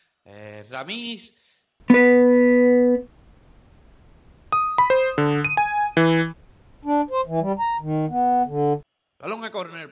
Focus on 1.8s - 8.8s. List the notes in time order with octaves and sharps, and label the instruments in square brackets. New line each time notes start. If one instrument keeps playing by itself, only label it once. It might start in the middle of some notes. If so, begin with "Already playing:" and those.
[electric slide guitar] B3 B4
[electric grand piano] D#6
B5
C5
D3
D#7
G#5
E3
[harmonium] D4
C5
E3
G3
A#5
D#3
B3
D3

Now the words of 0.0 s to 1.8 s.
Eh, Ramis,